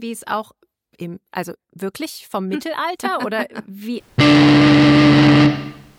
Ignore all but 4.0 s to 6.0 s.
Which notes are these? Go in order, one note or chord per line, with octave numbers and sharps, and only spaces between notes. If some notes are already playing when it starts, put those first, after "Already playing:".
C#2 D4